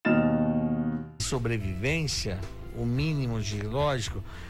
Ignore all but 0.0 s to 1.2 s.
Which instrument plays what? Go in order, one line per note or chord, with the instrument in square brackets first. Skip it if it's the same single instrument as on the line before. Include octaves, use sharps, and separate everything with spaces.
[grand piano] D#2 B2 D#4 F6 A6 E7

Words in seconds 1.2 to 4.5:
sobrevivência, o um mínimo de lógico,